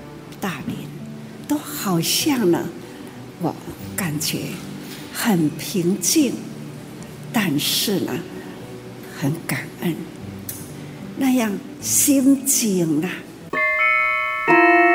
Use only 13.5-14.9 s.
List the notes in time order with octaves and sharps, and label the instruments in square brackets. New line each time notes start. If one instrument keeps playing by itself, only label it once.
[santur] D#5 [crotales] C#6 A6 C7
[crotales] E6 C#7 D#7
[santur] E4 F4 A#4 [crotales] A#6 D#7 E7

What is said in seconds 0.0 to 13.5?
大连，都好像呢，我感觉。很平静，但是呢，很感恩。那样心境啊，